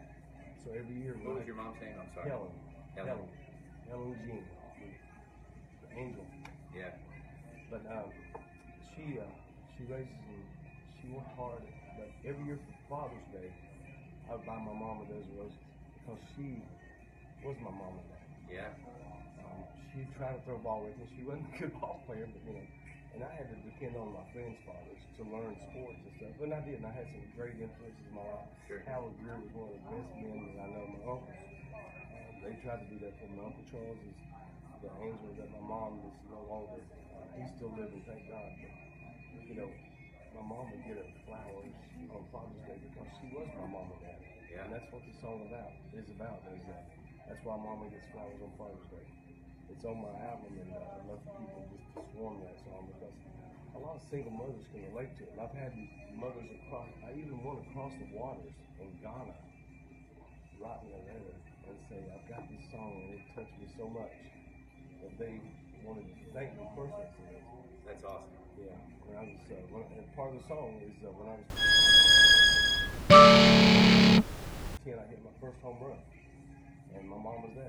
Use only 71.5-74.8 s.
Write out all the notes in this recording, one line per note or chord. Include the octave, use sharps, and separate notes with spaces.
G#6
F#3 A3 D5 D6 E6